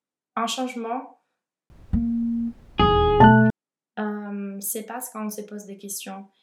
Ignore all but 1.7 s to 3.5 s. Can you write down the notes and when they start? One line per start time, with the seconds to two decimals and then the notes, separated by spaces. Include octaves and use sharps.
1.93 A#3
2.79 D#1 E2 G#4
3.20 B2 A3 A5 F#6